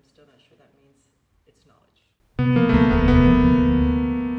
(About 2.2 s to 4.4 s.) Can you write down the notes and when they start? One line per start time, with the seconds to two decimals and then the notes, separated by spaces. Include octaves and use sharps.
2.39 C3 B3
2.56 F3 A#3
2.69 A3
2.73 D2 A#3
2.91 E1 B3
3.08 C3 B3
3.26 F3
3.42 D2